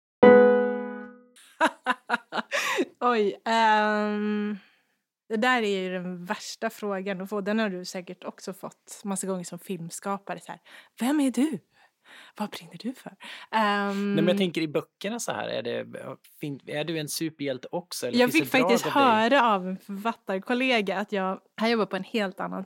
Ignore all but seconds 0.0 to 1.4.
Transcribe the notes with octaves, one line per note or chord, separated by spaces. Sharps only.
G#3 B3 B4